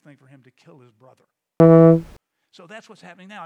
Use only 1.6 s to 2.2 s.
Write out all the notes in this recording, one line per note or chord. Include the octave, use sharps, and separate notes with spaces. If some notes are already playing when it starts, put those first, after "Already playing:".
Already playing: E3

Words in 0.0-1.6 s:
thing for him to kill his brother.